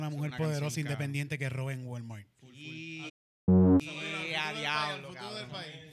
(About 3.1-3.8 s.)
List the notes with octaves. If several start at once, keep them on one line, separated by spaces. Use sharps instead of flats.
F#2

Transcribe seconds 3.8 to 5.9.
futuro del país, a diablo, futuro del país.